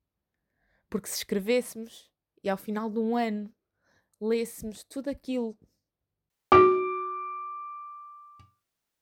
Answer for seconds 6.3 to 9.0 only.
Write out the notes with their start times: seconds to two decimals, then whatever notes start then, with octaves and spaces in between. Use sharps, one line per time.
6.52 F#4 D6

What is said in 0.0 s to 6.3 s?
Porque se escrevêssemos e ao final de um ano lêssemos tudo aquilo,